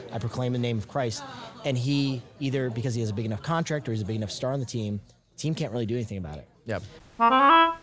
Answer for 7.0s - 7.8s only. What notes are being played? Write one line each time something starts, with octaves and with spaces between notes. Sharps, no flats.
A#3
C4
C#4
E4